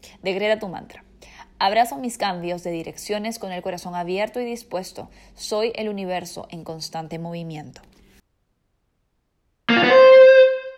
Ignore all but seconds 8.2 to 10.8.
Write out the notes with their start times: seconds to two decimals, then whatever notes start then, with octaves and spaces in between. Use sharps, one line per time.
9.70 A#3
9.77 F4
9.83 B3
9.90 C5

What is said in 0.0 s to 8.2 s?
degreda tu mantra. Abrazo mis cambios de direcciones con el corazón abierto y dispuesto. Soy el universo en constante movimiento.